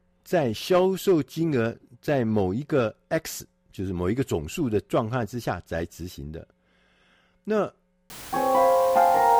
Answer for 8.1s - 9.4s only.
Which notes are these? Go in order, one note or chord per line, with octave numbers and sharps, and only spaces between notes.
C4 G#4 C#5 G5
C5 F5 B5
G#4 F5 G5 A5
A#4 A#5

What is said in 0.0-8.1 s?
在销售金额在某一个 X，就是某一个总数的状况之下来执行的。那